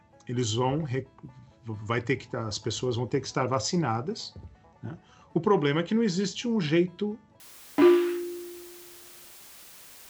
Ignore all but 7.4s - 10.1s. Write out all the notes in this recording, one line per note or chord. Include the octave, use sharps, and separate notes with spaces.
D4 F4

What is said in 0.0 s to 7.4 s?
eles vão. Vai ter que as pessoas vão ter que estar vacinadas. né? O problema é que não existe um jeito